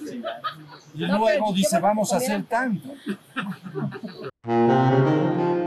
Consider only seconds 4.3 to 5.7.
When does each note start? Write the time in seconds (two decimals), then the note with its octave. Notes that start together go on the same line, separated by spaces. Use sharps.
4.46 A#2
4.68 C3
4.90 C#3
5.05 D#3
5.20 F3
5.34 F3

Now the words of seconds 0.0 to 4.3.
Y luego dice, ¿qué vamos a hacer tanto.